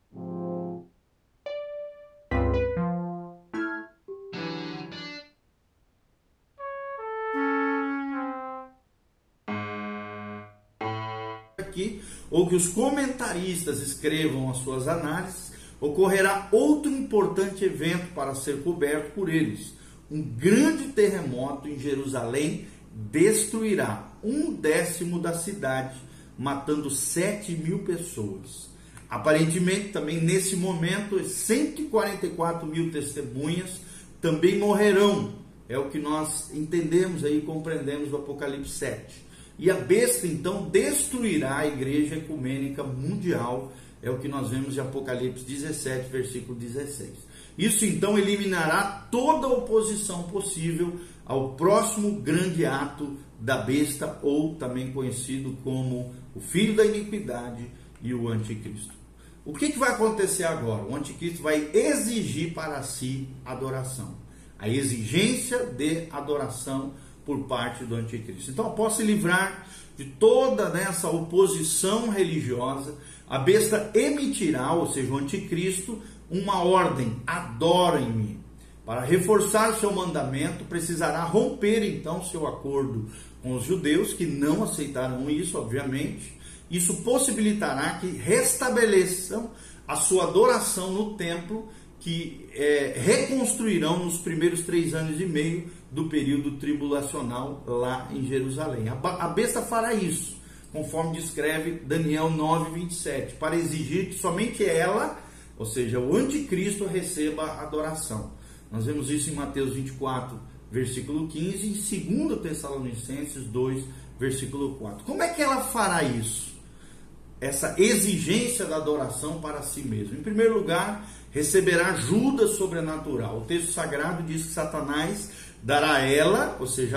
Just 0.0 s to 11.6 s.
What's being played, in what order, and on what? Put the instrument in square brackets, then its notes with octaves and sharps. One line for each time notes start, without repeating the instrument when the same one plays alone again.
[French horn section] G#2 C3 F3
[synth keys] D5
C#2 G2 G3 C4 B4 B6
B4
F3
A3 E4 F6 G#6
[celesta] G4
[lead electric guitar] D3 [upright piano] E3 F#3
[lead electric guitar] D4
[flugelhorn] C#5
A4
[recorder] C#4
[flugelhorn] C4
[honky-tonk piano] G#2
A2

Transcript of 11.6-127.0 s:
aqui, ou que os comentaristas escrevam as suas análises, ocorrerá outro importante evento para ser coberto por eles. Um grande terremoto em Jerusalém destruirá um décimo da cidade, matando 7 mil pessoas. Aparentemente, também nesse momento, 144 mil testemunhas também morrerão é o que nós entendemos aí, compreendemos do Apocalipse 7. E a besta então destruirá a igreja ecumênica mundial, é o que nós vemos em Apocalipse 17, versículo 16. Isso então eliminará toda oposição possível ao próximo grande ato da besta, ou também conhecido como o filho da iniquidade e o anticristo. O que, que vai acontecer agora? O anticristo vai exigir para si adoração a exigência de adoração por parte do anticristo. Então, após se livrar de toda essa oposição religiosa, a besta emitirá, ou seja, o anticristo, uma ordem: adorem-me. Para reforçar seu mandamento, precisará romper então seu acordo com os judeus, que não aceitarão isso, obviamente. Isso possibilitará que restabeleçam a sua adoração no templo que é, reconstruirão nos primeiros três anos e meio do período tribulacional lá em Jerusalém. A, a besta fará isso, conforme descreve Daniel 9:27, para exigir que somente ela, ou seja, o anticristo, receba adoração. Nós vemos isso em Mateus 24, versículo 15, e em 2 Tessalonicenses 2, versículo 4. Como é que ela fará isso? Essa exigência da adoração para si mesma. Em primeiro lugar, receberá ajuda sobrenatural. O texto sagrado diz que Satanás dará a ela, ou seja,